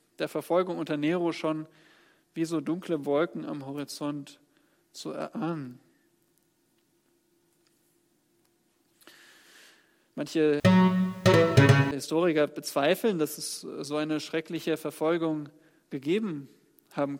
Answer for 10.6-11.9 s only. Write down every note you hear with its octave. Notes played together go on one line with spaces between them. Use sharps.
F#3
F#3
E3
C#3
C#3